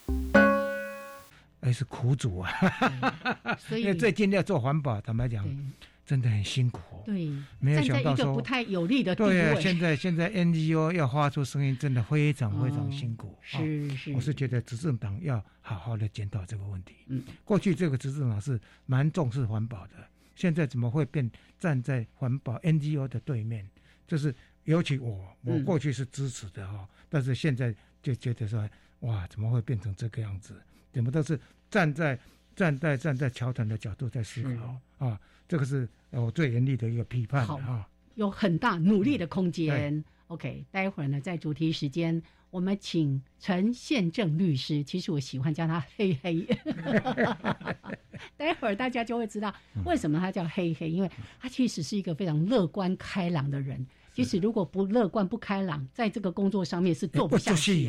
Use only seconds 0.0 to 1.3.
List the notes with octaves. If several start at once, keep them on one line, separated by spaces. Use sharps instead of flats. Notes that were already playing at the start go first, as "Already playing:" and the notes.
C2
G#3 C#4 C#6 F#6 C7